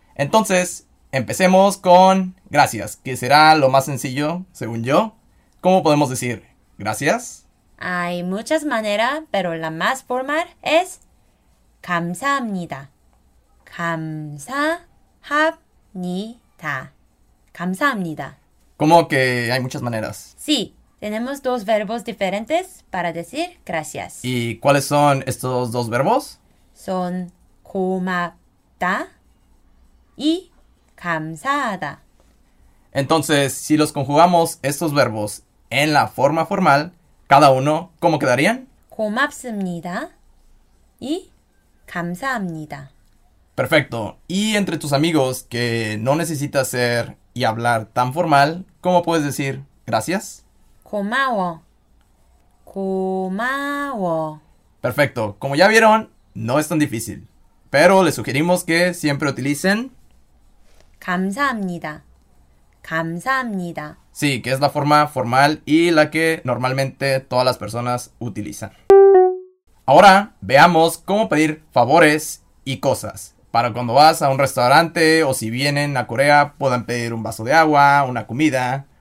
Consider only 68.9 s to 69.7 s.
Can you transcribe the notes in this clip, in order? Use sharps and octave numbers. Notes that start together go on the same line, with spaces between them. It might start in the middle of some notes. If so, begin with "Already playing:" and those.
Already playing: G4
F#4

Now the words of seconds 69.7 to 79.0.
Ahora veamos cómo pedir favores y cosas. Para cuando vas a un restaurante o si vienen a Corea puedan pedir un vaso de agua, una comida